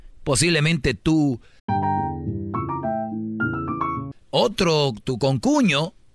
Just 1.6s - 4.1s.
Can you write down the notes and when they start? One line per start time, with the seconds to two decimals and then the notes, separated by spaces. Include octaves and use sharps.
1.68 G2 G5 A#5
1.72 D3
1.82 G5 A#5
1.97 E2 D3
2.26 G2 E3
2.54 F2 C#3 E3 C#6 E6
2.69 A#5 D6
2.83 A2 E3 E5 G5
3.11 A2 E3
3.39 E2 C#3 E3 F6
3.53 E6
3.68 E2 C#3 E3 D6
3.81 C#6 E6
3.96 C#3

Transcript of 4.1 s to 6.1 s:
otro, tu concuño,